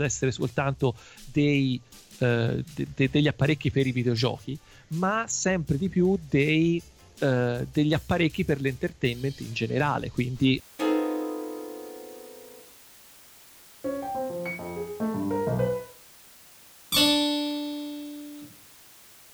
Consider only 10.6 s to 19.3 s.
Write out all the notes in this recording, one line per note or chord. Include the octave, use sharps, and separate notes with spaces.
B3 C4 D#4 F4 G#4 A4
C#4
G5
C4
F3
C#7
F2
G#4
A3
G2
A#4
B1
B4
D4 C#6 D6